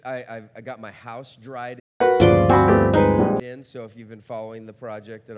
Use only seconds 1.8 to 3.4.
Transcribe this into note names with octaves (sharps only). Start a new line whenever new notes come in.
F#4 A#4 B4 F#5
D2 G2 A#2 C#3 F3 G3 D5 C6
C4 F#4 C5 G#5 B5
A3 B3 G4
G#3 D#4 B4
A#1 G3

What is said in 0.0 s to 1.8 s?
I, I, I, got my house dried